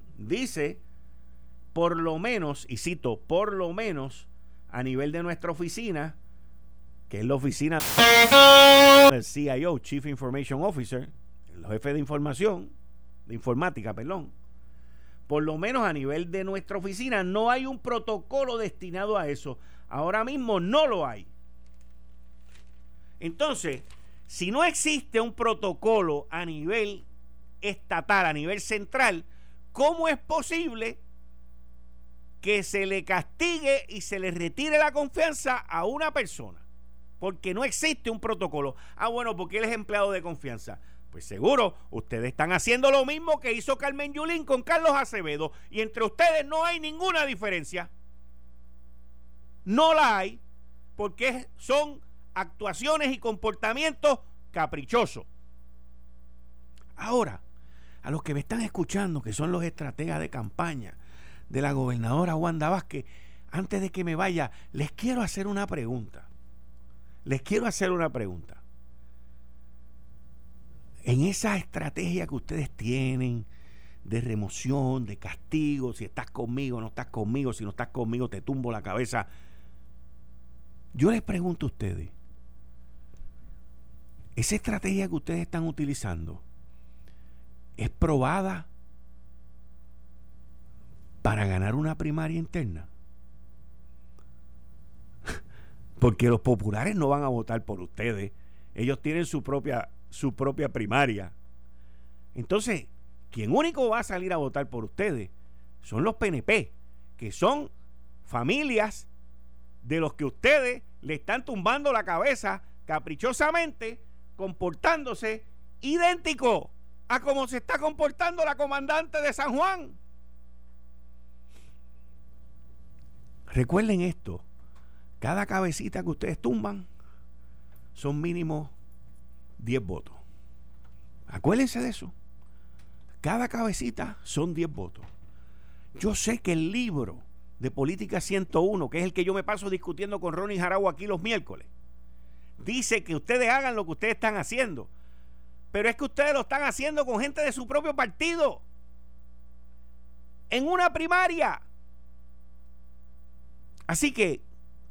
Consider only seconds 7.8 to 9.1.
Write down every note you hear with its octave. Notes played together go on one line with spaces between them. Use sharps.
A#3
C#4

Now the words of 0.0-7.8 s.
dice, por lo menos, y cito, por lo menos a nivel de nuestra oficina, que es la oficina